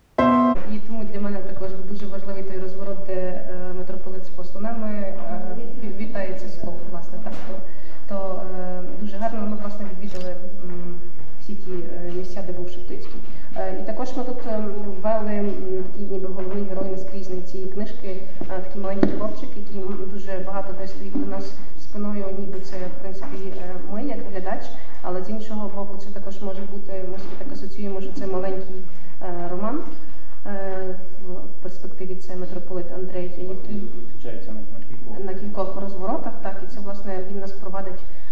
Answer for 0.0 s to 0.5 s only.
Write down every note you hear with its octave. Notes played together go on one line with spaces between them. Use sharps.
B2 C5 E5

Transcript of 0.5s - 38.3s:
І тому для мене також дуже важливий той розворот, де е, митрополит з пластунами е, ві- вітається з Богом, власне, так то, то е, дуже гарно ми власне відвідали м, всі ті е, місця, де був Шептицький. Е, І також ми тут ем, ввели такий ніби головний герой наскрізний цієї книжки, е, такий маленький хлопчик, який дуже багато де стоїть до нас спиною, ніби це в принципі е, ми як глядач, але з іншого боку, це також може бути, ми собі так асоціюємо, що це маленький е, роман. В перспективі це митрополит Андрей, який на, кількох. на кількох розворотах, так і це власне він нас провадить